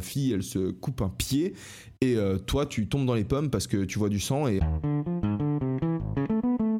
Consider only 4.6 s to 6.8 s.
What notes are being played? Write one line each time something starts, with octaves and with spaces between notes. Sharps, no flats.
D#2
D3
F3
G#2
D3
C3
E3
G#1
C#3
A3
B3
A3